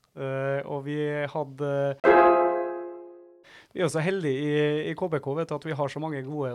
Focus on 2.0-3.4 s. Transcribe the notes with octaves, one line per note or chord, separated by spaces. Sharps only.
F4 G#4 C5 E5